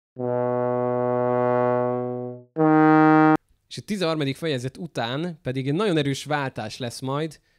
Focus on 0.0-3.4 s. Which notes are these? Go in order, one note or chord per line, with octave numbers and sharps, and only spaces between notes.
B2
D#3